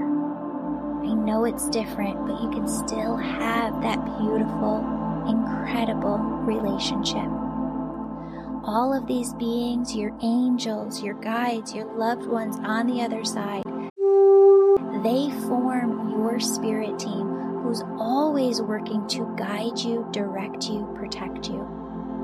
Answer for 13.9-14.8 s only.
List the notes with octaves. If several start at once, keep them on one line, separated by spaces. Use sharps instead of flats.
G4